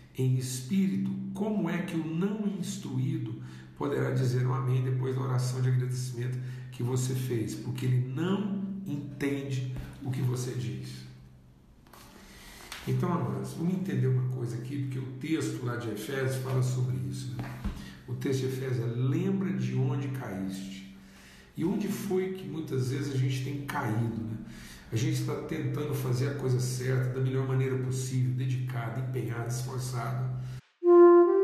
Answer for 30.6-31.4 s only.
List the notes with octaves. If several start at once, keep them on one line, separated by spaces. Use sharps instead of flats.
F4
G4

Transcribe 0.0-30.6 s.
em espírito, como é que o não instruído poderá dizer um amém depois da oração de agradecimento que você fez? Porque ele não entende o que você diz. Então, amados, vamos entender uma coisa aqui, porque o texto lá de Efésios fala sobre isso. Né? O texto de Efésios é: lembra de onde caíste. E onde foi que muitas vezes a gente tem caído, né? A gente está tentando fazer a coisa certa da melhor maneira possível, dedicado, empenhado, esforçado,